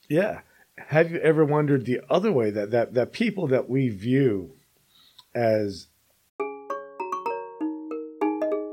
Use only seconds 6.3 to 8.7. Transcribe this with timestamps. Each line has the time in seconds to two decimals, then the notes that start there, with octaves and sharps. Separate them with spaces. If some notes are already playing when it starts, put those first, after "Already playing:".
6.40 C#4 G#4 G#5
6.70 G#4 C#5 C#6
7.00 F#4 A#5
7.12 C#6
7.26 A#4 C#5 A#5
7.61 D#4
7.91 A#4
8.21 D#4 G#4 G#5
8.42 D#5
8.52 G#4